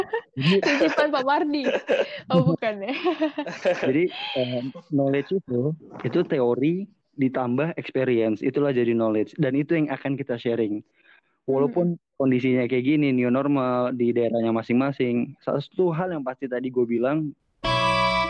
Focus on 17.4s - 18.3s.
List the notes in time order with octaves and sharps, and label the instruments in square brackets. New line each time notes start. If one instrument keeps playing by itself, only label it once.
[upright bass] B1 [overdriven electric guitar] E4 [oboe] C#5 [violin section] B5 D6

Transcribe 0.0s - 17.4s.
titipan Pak Mardi. Oh bukan ya. Jadi um, knowledge itu itu teori ditambah experience itulah jadi knowledge dan itu yang akan kita sharing. Walaupun hmm. kondisinya kayak gini new normal di daerahnya masing-masing, satu hal yang pasti tadi gue bilang